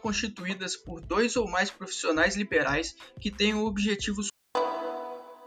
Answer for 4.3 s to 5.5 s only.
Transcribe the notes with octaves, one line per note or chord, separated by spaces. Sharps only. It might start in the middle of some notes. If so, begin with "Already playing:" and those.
B3 E4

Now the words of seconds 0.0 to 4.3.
constituídas por dois ou mais profissionais liberais que tenham objetivos